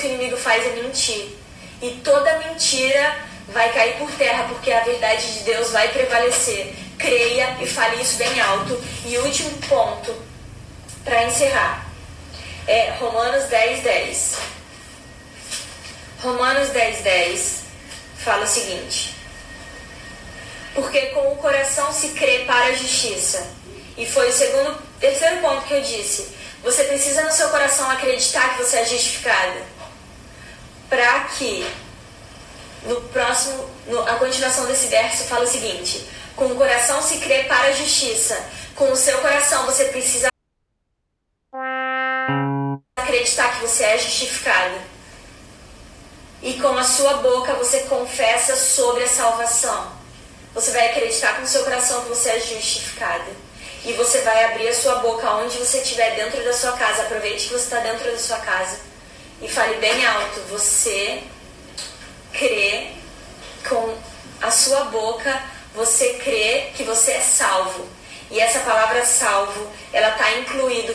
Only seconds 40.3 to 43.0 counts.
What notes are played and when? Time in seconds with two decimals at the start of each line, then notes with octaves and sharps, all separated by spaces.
41.54 C4
42.28 C#3